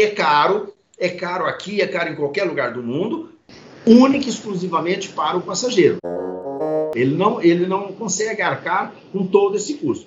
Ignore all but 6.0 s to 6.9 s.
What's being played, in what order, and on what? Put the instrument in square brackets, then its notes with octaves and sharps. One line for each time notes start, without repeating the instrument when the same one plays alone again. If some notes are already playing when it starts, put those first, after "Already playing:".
[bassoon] F2
F#2
C#3
D#3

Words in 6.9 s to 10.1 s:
Ele não, ele não consegue arcar com todo esse custo.